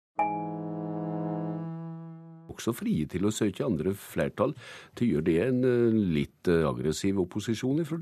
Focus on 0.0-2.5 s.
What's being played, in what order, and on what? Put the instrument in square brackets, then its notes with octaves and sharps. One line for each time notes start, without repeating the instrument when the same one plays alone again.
[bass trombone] G#2 [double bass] E3 [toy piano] G#5